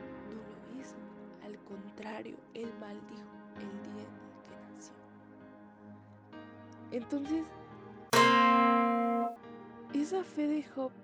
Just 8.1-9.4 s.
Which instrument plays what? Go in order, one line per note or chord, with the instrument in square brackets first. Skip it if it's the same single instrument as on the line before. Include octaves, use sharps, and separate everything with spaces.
[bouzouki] A#3 C4